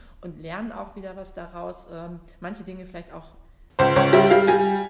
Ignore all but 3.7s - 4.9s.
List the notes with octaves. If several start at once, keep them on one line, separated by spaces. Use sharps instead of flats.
C#2 C5
C#2 C#5
G3 E5
G3 F5
G3 G#5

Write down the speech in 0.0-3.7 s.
und lernen auch wieder was daraus, ähm, manche Dinge vielleicht auch